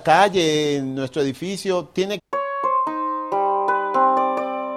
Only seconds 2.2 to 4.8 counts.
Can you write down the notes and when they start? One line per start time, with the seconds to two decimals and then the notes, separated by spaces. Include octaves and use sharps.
2.33 C#5
2.63 C5
2.87 D#4
3.32 G3
3.68 B4
3.94 C4
4.17 D5
4.37 D5